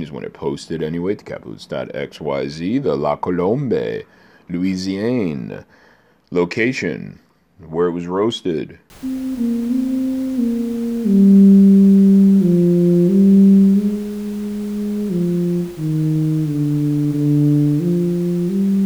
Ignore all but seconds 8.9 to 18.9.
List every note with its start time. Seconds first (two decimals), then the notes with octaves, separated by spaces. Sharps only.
9.03 C4
9.38 A#3
9.72 C4
10.39 A#3
11.06 G3
12.41 F3
13.09 G3
13.77 G#3
15.12 F3
15.78 D#3
16.47 D3
17.13 D3
17.81 F3
18.49 G3